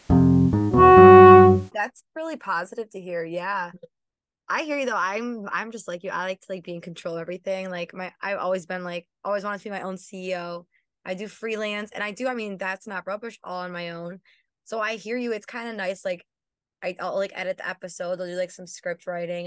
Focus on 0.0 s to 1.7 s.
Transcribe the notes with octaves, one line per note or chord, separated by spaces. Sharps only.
F2 C3
G#2
E2 B2 F#4
G2 F#3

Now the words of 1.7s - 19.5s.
that's really positive to hear. Yeah. I hear you though. I'm I'm just like you. I like to like be in control of everything. Like my I've always been like always wanted to be my own CEO. I do freelance and I do, I mean, that's not rubbish all on my own. So I hear you. It's kind of nice. Like I, I'll like edit the episodes, I'll do like some script writing